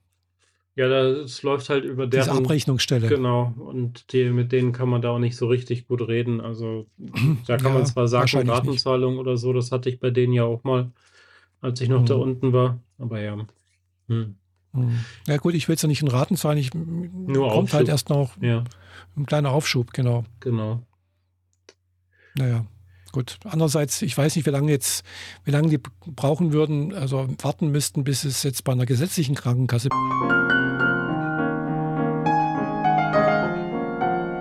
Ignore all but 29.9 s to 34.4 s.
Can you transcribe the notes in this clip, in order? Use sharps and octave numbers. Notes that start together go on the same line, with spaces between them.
C3 C6
C#6
F3 A#3 C#4
F6
C3 F#6
F3 A#3 C#4 F6
D#3
A#3 C#4
D#3
A#3 C#4
D#3 G#5
G#3 C#4
D#3 F#5
F5
G#3 C#4 D#5
F5
F3
A#3 C#4
F3 F#5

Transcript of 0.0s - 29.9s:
Ja, das läuft halt über deren Diese Abrechnungsstelle. Genau. Und die, mit denen kann man da auch nicht so richtig gut reden. Also da kann ja, man zwar sagen, Ratenzahlung oder so, das hatte ich bei denen ja auch mal, als ich noch mhm. da unten war. Aber ja. Hm. Mhm. Ja gut, ich will es ja nicht in Raten zahlen. Ich, Nur kommt halt Aufschub. halt erst noch ja. Ein kleiner Aufschub, genau. Genau. Naja. Gut, andererseits, ich weiß nicht, wie lange jetzt, wie lange die brauchen würden, also warten müssten, bis es jetzt bei einer gesetzlichen Krankenkasse